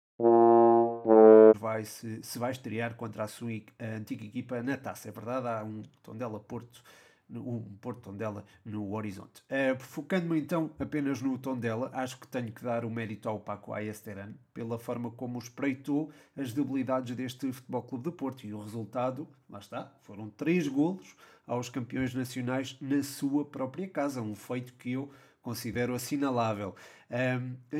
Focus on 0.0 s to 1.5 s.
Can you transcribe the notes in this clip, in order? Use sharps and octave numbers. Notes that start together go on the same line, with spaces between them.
A#2
A2